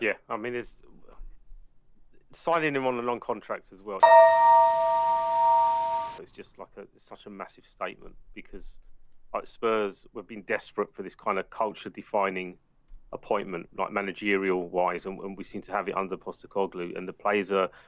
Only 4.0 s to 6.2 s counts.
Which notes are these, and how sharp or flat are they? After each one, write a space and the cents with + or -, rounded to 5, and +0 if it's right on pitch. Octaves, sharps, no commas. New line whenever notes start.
E5 +0 A#5 +0 D6 +0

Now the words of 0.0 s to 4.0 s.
yeah, I mean, it's signing him on a long contract as well.